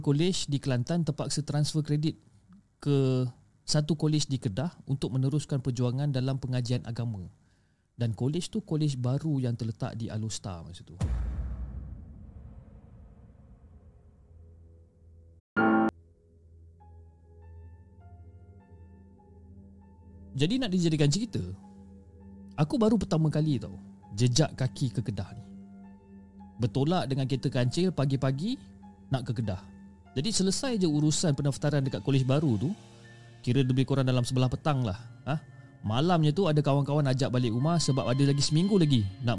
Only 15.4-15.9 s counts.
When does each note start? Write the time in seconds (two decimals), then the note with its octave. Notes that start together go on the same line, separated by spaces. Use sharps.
15.56 A1 A2 A3 C4 F6